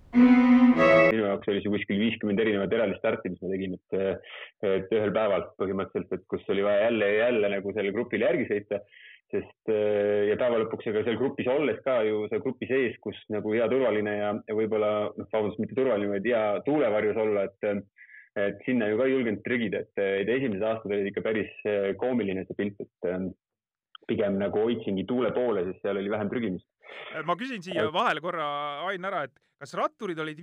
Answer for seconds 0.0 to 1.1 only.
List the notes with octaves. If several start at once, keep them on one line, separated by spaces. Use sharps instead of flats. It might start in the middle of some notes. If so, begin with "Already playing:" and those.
B3 C4
E3 F3 G#4 C#5 E5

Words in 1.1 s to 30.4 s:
minu jaoks oli see kuskil viiskümmend erinevat eraldi starti, mis ma tegin, et, et ühel päeval põhimõtteliselt, et kus oli vaja jälle ja jälle nagu sellele grupile järgi sõita sest eh, ja päeva lõpuks, ega seal grupis olles ka ju seal grupi sees, kus nagu hea turvaline ja, ja võib-olla noh, vabandust, mitte turvaline, vaid hea tuulevarjus olla, et et sinna ju ka ei julgenud trügida, et, et esimesed aastad olid ikka päris eh, koomiline see pilt, et eh, pigem nagu hoidsingi tuule poole, sest seal oli vähem trügimist. ma küsin siia vahele korra, Ain, ära, et kas ratturid olid